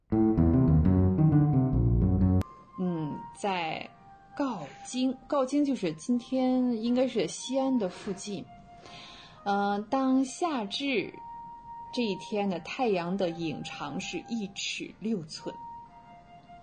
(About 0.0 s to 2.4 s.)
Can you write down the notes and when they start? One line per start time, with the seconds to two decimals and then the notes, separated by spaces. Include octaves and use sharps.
0.12 A2
0.37 E2
0.53 C3
0.68 D#2
0.85 F#2
1.18 D#3
1.32 D3
1.53 C3
1.73 A#1
2.01 F#2
2.21 F#2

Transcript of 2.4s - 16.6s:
嗯，在镐京，镐京就是今天应该是西安的附近。嗯，当夏至这一天呢，太阳的影长是一尺六寸。